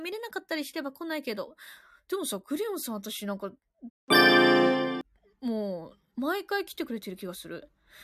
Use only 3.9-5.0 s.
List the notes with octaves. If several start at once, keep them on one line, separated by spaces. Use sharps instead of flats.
D3 F3 G#3 C4 D6 G6 A6